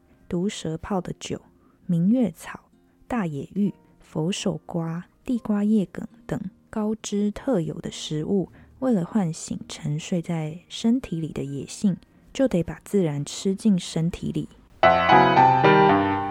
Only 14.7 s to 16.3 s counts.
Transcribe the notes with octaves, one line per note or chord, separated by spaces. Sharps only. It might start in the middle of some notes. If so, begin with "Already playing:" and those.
F2 E5 F#5
C#3 F#3 B3 E4 F#5 G#5
C3 G5 A5
D#3 G3
G2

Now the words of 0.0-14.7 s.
毒蛇泡的酒，明月草、大野芋。佛手瓜、地瓜叶梗等高脂特有的食物，为了唤醒沉睡在身体里的野性，就得把自然吃进身体里。